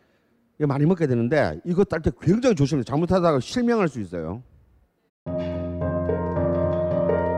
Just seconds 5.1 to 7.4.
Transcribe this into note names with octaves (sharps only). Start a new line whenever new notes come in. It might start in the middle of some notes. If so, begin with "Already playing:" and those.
F2 D#5
F2
F2 C5
F3 A#4
F2 D5
D#5
F2
D#5
F2 D5
A#4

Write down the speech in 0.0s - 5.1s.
이거 많이 먹게 되는데 이거 딸 때 굉장히 조심해. 잘못하다가 실명할 수 있어요.